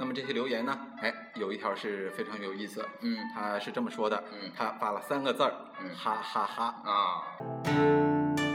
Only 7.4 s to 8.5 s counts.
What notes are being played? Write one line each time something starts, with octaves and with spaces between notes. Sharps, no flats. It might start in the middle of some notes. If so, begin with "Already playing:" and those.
Already playing: C3 E3 A3 C4
F2 D3 A3
D5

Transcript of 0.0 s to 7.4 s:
那么这些留言呢，哎，有一条是非常有意思，嗯。他是这么说的，嗯。他发了三个字儿，嗯。哈哈哈。啊，